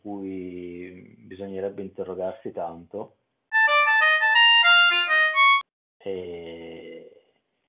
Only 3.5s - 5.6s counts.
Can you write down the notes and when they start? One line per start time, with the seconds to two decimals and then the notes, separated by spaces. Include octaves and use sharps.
3.54 A5
3.68 D5
3.86 A5
4.01 D#5
4.21 A5
4.35 A#5
4.64 F5
4.91 F4
5.09 D#5
5.35 C#6